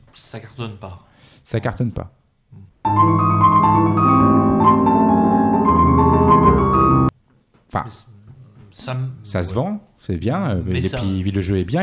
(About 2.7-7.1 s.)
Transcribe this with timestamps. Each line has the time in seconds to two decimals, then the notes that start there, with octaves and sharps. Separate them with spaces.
2.85 G#2 A5
2.96 C6
3.00 E3
3.08 C#6
3.15 E3 D#6
3.30 G#2 C#6
3.41 C6
3.45 G#2
3.52 C6
3.60 G#2 A5
3.74 E3 C#6
3.86 C#6
3.89 E3
3.97 D#6
4.05 C4 C#6
4.19 A1
4.34 C4
4.49 A1
4.60 A5
4.63 C4 C6
4.79 F#2
4.86 A5
4.94 A3
5.09 F#2 G#5
5.24 C4
5.31 G#5
5.39 F#2
5.53 G#3 A5
5.65 C6
5.68 E2
5.76 C6
5.83 C3 C#6
5.98 G#3 A5
6.13 G#3 A5
6.28 E2 C6
6.43 C2 C6
6.58 C2 C#6
6.73 E3 D#6
6.88 C3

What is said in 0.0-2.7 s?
ça cartonne pas. Ça cartonne pas.